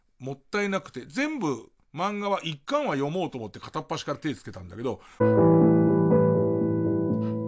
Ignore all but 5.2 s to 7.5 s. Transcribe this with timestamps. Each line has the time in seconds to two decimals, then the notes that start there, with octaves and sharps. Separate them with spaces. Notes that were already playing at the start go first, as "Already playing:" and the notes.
Already playing: A2 B4
5.37 E3 G3
5.61 A2
5.86 E3 G3
6.10 A2 B4
6.35 E3 G3
6.61 A2
6.84 E3 G3
7.09 A2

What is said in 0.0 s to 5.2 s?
もったいなくて、全部、漫画は一巻は読もうと思って片っ端から手つけたんだけど、